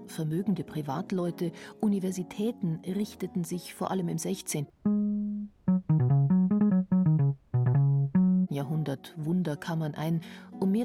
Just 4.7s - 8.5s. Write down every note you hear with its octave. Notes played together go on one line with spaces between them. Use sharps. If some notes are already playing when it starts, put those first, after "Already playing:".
G#3
F#3
D#3
B2
C#3
F#3
G#3
G#3
F#3
F#3
D#3
C#3
B2
B2
C#3
F#3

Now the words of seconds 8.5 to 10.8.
Jahrhundert Wunderkammern ein, um mehr